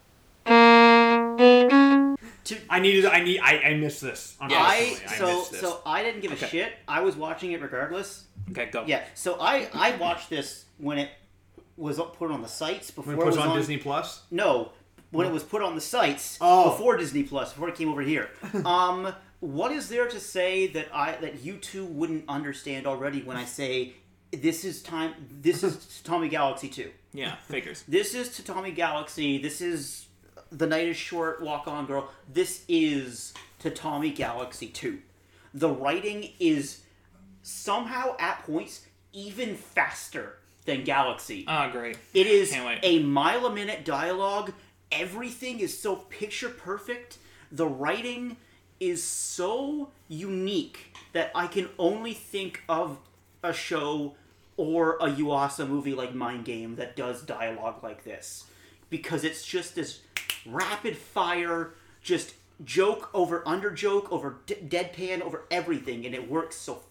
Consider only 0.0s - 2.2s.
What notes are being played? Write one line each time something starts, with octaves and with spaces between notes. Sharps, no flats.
A#3
B3
C#4